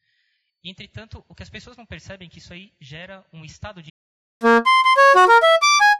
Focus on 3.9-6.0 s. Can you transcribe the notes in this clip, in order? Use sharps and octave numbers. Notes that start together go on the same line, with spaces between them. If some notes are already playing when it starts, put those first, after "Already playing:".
A#3
C6
C6
C#5
F#4
A#4
E5
D6
G#5